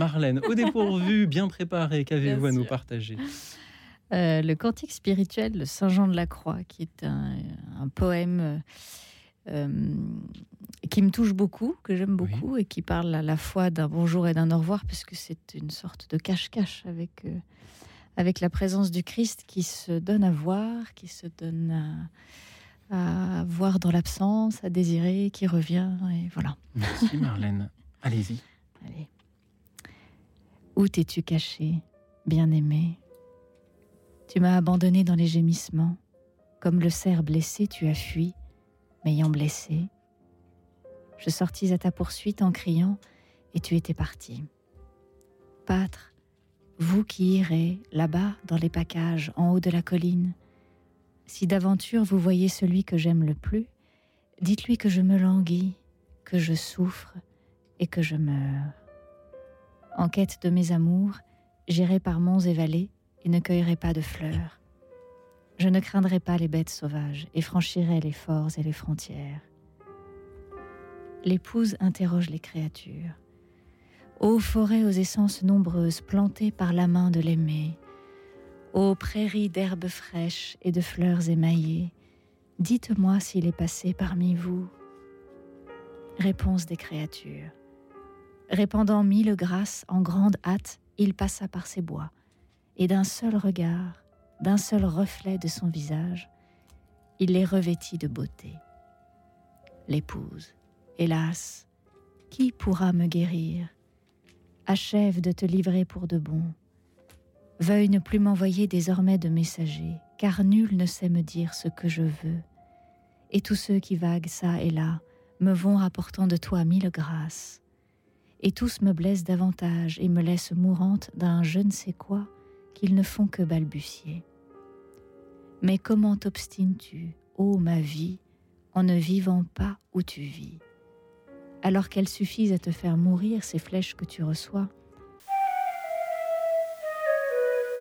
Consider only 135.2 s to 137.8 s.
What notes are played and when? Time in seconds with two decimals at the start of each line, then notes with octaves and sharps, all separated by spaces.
135.28 G5
135.47 F#5
135.66 F5
135.84 E5
135.97 F5
136.10 E5
136.82 D#5
137.06 C#5
137.30 B4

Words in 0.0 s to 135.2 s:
Marlène, au dépourvu, bien préparé, qu'avez-vous à nous partager? Euh, le cantique spirituel de Saint Jean de la Croix, qui est un, un poème euh, qui me touche beaucoup, que j'aime beaucoup, et qui parle à la fois d'un bonjour et d'un au revoir, puisque c'est une sorte de cache-cache avec, euh, avec la présence du Christ qui se donne à voir, qui se donne à, à voir dans l'absence, à désirer, qui revient, et voilà. Merci Marlène. Allez-y. Allez. Où t'es-tu caché, bien-aimé? Tu m'as abandonné dans les gémissements. Comme le cerf blessé, tu as fui, m'ayant blessé. Je sortis à ta poursuite en criant, et tu étais parti. Pâtre, vous qui irez là-bas dans les packages en haut de la colline, si d'aventure vous voyez celui que j'aime le plus, dites-lui que je me languis, que je souffre et que je meurs. En quête de mes amours, j'irai par monts et vallées et ne cueillerai pas de fleurs. Je ne craindrai pas les bêtes sauvages et franchirai les forts et les frontières. L'épouse interroge les créatures. Ô forêts aux essences nombreuses plantées par la main de l'aimé, ô prairies d'herbes fraîches et de fleurs émaillées, dites-moi s'il est passé parmi vous. Réponse des créatures. Répandant mille grâces en grande hâte, il passa par ces bois, et d'un seul regard, d'un seul reflet de son visage, il les revêtit de beauté. L'épouse, hélas, qui pourra me guérir? Achève de te livrer pour de bon. Veuille ne plus m'envoyer désormais de messagers, car nul ne sait me dire ce que je veux. Et tous ceux qui vaguent ça et là me vont rapportant de toi mille grâces et tous me blessent davantage et me laissent mourante d'un je ne sais quoi qu'ils ne font que balbutier. Mais comment t'obstines-tu, ô ma vie, en ne vivant pas où tu vis? Alors qu'elles suffisent à te faire mourir ces flèches que tu reçois,